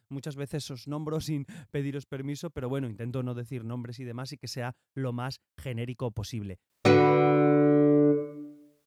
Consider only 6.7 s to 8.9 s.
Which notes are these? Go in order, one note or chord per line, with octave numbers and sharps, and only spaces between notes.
D3 F#4 B4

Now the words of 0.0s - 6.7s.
Muchas veces os nombro sin pediros permiso, pero bueno, intento no decir nombres y demás y que sea lo más genérico posible.